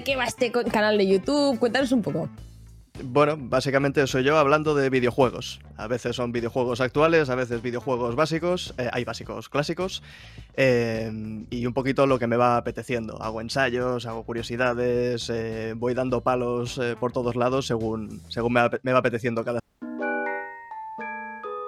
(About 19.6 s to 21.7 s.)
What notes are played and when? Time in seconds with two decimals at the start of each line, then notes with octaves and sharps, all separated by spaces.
19.82 B3 D#4
19.99 G4 B4 D5 G#5 F#6 D7
20.26 A#5 A#6 C7
20.71 A5
20.98 A3 A#4 A5 G#6 D7
21.43 G#4 B4 D#6